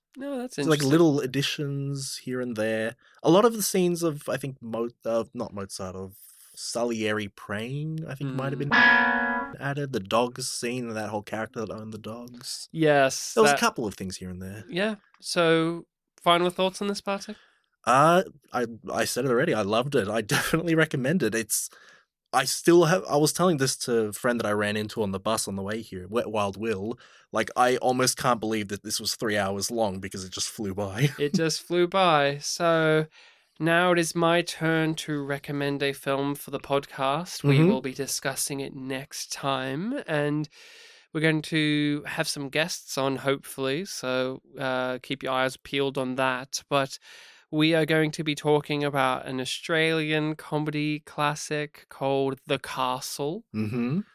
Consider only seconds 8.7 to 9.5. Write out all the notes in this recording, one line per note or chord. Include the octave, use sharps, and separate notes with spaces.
A#3 B3 C#4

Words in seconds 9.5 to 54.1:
been added. The dogs scene and that whole character that owned the dogs. Yes. There was a couple of things here and there. Yeah. So, final thoughts on this, Bartek? Uh I I said it already. I loved it. I definitely recommend it. It's I still have. I was telling this to a friend that I ran into on the bus on the way here, Wet Wild Will. Like, I almost can't believe that this was three hours long because it just flew by. it just flew by. So now it is my turn to recommend a film for the podcast. We Mhm. will be discussing it next time, and we're going to have some guests on, hopefully. So uh, keep your eyes peeled on that. But we are going to be talking about an Australian comedy classic called The Castle, Mm-hmm.